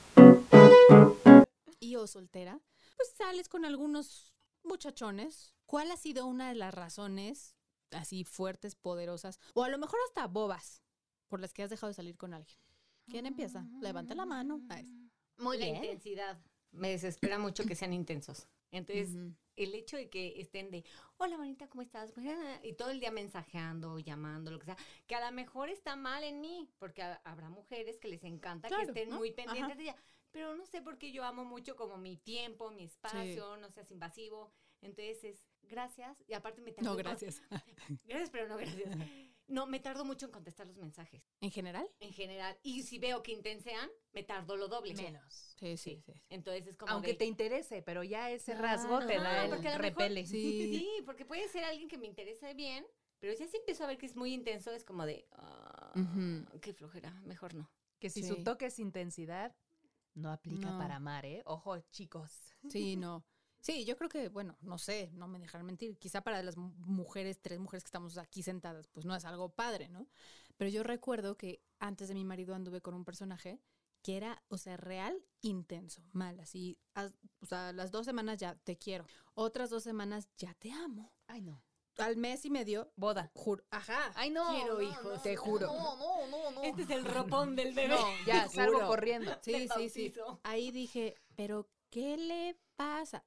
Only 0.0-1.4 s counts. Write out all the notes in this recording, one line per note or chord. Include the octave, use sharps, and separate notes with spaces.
C#3 F#3 B3
D2 D3 G#3 B4
D2 D3 G#3
B2 G#3 C#4